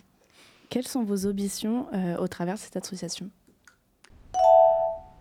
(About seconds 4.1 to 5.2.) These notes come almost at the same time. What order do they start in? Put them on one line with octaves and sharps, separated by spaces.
F#5 E5 A5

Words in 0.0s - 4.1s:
Quelles sont vos ambitions au travers de cette association?